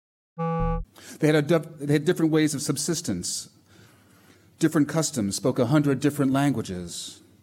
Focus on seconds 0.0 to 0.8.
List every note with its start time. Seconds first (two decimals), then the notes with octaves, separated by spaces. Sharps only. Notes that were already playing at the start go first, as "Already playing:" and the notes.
0.39 E3
0.60 D#1